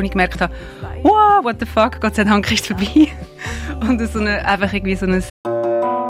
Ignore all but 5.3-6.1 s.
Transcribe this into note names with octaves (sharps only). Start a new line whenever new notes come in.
A#2
A#2
B3